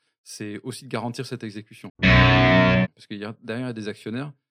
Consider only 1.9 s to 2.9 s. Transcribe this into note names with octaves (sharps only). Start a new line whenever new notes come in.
B1 F#2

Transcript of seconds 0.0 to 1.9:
c'est aussi de garantir cette exécution.